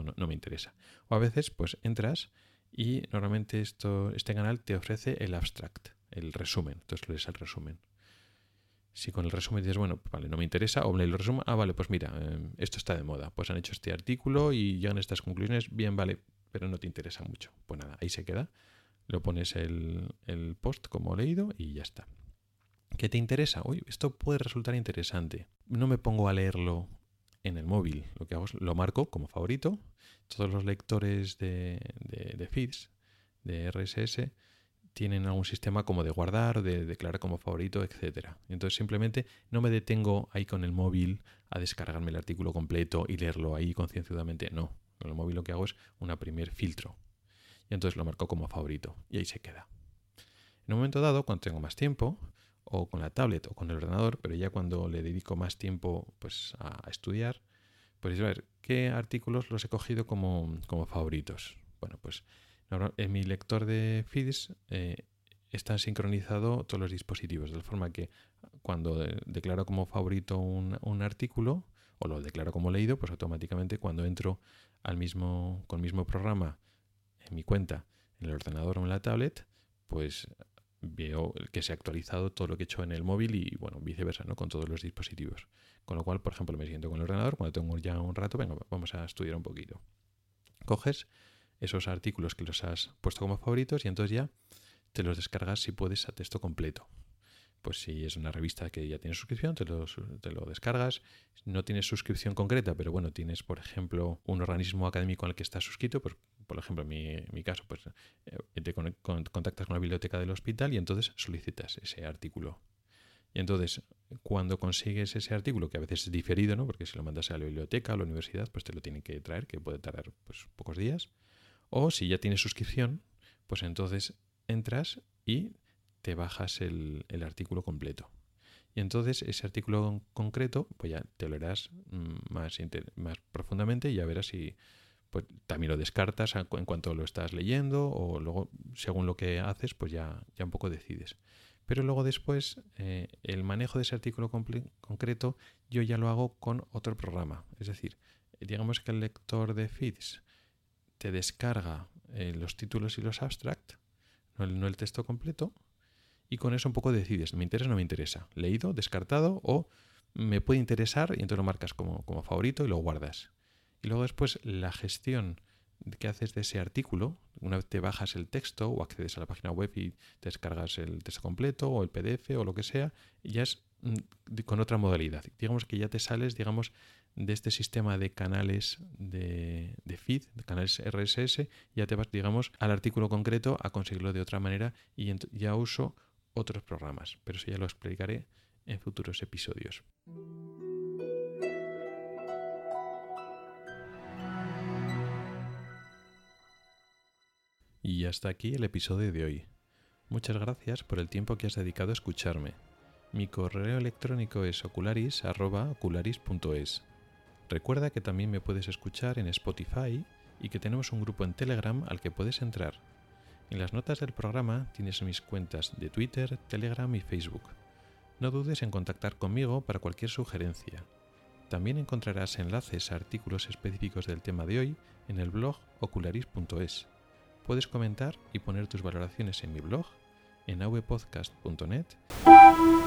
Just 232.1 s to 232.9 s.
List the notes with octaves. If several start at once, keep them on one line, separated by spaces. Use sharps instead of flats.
E4 G5